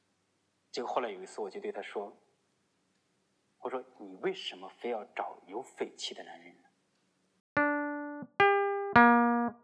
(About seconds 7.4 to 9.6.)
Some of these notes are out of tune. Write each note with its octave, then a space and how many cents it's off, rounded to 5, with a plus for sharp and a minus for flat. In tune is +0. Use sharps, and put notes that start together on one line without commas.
D4 -10
G4 +35
A#3 +30